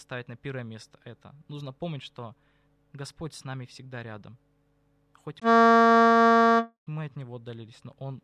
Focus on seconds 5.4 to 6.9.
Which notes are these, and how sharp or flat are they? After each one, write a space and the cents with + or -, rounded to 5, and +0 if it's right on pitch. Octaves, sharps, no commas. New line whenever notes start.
A#3 -25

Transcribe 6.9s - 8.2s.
мы от Него отдалились, но Он